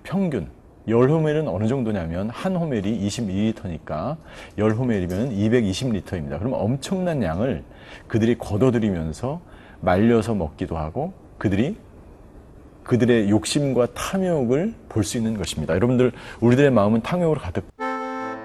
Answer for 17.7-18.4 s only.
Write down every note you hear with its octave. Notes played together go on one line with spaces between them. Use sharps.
C4 A4
C4
A2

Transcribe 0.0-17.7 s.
평균 열 호멜은 어느 정도냐면 한 호멜이 22리터니까 열 호멜이면 220리터입니다. 그러면 엄청난 양을 그들이 걷어들이면서 말려서 먹기도 하고 그들이 그들의 욕심과 탐욕을 볼수 있는 것입니다. 여러분들 우리들의 마음은 탐욕으로 가득